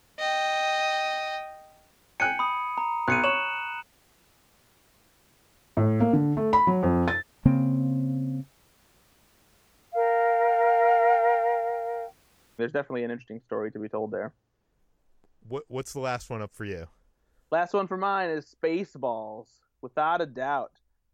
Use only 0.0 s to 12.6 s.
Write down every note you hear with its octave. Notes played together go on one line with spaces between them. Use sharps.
D#5 G5
G5 G#5 F#6 C#7 D#7
B5 D#6
A#5
B1 F#6 C#7 D#7
C#5 E7 F#7
A2
A#3
D3
A3
B5
F#3
F2
A6
C#3 A#3 C4
A#4 F5 G5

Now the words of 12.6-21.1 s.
There's definitely an interesting story to be told there. What What's the last one up for you? Last one for mine is Spaceballs, without a doubt.